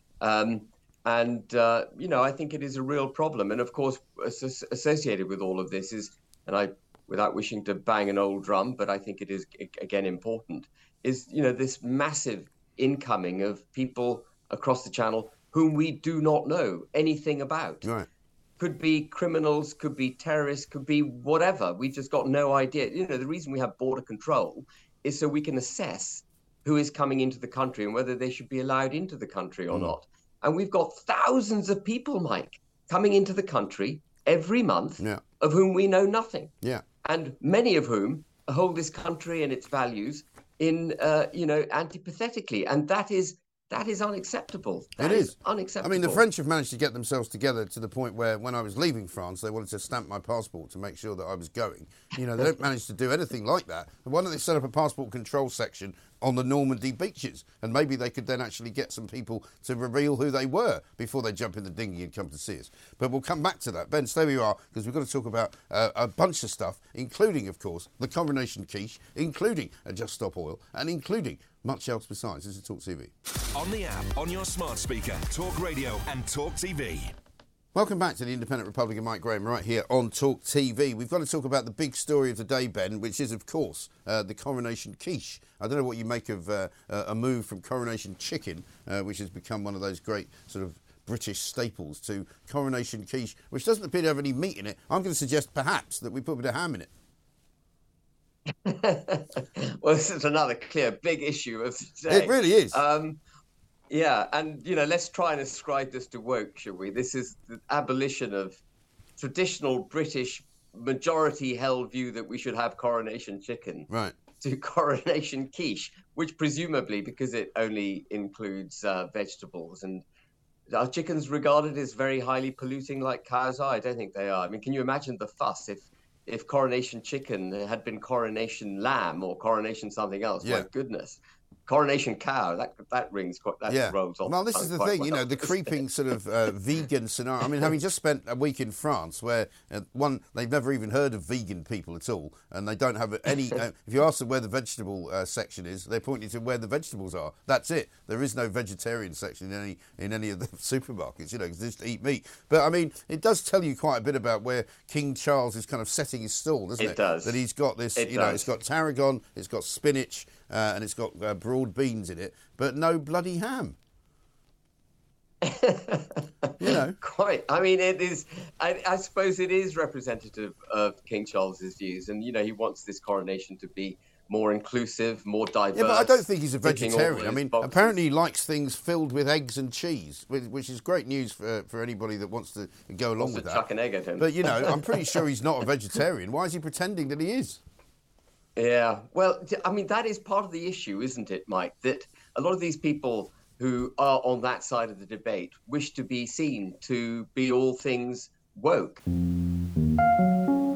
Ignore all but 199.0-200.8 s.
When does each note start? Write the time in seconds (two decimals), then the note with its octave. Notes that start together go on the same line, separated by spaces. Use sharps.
199.07 F2
199.76 D#2
199.99 F5
200.19 F#3
200.48 C#4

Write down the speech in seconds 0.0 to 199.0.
Um, and, uh, you know, I think it is a real problem. And of course, associated with all of this is, and I, without wishing to bang an old drum, but I think it is, again, important, is, you know, this massive incoming of people across the channel whom we do not know anything about. Right. Could be criminals, could be terrorists, could be whatever. We've just got no idea. You know, the reason we have border control is so we can assess who is coming into the country and whether they should be allowed into the country or not. And we've got thousands of people, Mike, coming into the country every month Yeah. of whom we know nothing Yeah. and many of whom hold this country and its values in, uh, you know, antipathetically, and that is that is unacceptable. That It is I unacceptable. I mean, the French have managed to get themselves together to the point where, when I was leaving France, they wanted to stamp my passport to make sure that I was going. You know, they don't manage to do anything like that. Why don't they set up a passport control section on the Normandy beaches, and maybe they could then actually get some people to reveal who they were before they jump in the dinghy and come to see us. But we'll come back to that. Ben, stay where you are because we've got to talk about uh, a bunch of stuff, including, of course, the coronation quiche, including a Just Stop Oil, and including much else besides. This is Talk TV. On the app, on your smart speaker, Talk Radio and Talk TV. Welcome back to the Independent Republican Mike Graham right here on Talk TV. We've got to talk about the big story of the day, Ben, which is, of course, uh, the coronation quiche. I don't know what you make of uh, uh, a move from coronation chicken, uh, which has become one of those great sort of British staples, to coronation quiche, which doesn't appear to have any meat in it. I'm going to suggest perhaps that we put a bit of ham in it. well, this is another clear big issue of today. It really is. Um, yeah, and you know, let's try and ascribe this to woke, shall we? This is the abolition of traditional British majority-held view that we should have coronation chicken Right. to coronation quiche, which presumably, because it only includes uh, vegetables and are chickens regarded as very highly polluting like cows are? I don't think they are. I mean, can you imagine the fuss if if coronation chicken had been coronation lamb or coronation something else? Yeah. My goodness. Coronation cow, that that rings quite that yeah. rolls off. Well, this is the thing, you know, the creeping sort of uh, vegan scenario. I mean, having just spent a week in France, where uh, one they've never even heard of vegan people at all, and they don't have any. Uh, if you ask them where the vegetable uh, section is, they point you to where the vegetables are. That's it. There is no vegetarian section in any in any of the supermarkets. You know, 'cause they just eat meat. But I mean, it does tell you quite a bit about where King Charles is kind of setting his stall, doesn't it? It does. That he's got this. It you know, does. it's got tarragon, it's got spinach, uh, and it's got uh, broad beans in it, but no bloody ham. you know. Quite. I mean, it is. I, I suppose it is representative of King Charles's views, and you know, he wants this coronation to be more inclusive, more diverse. Yeah, but I don't think he's a vegetarian. I mean, boxes. apparently he likes things filled with eggs and cheese, which, which is great news for, for anybody that wants to go along Wants with to that. chuck an egg at him. But you know, I'm pretty sure he's not a vegetarian. Why is he pretending that he is? Yeah, well, I mean, that is part of the issue, isn't it, Mike? That a lot of these people who are on that side of the debate wish to be seen to be all things woke.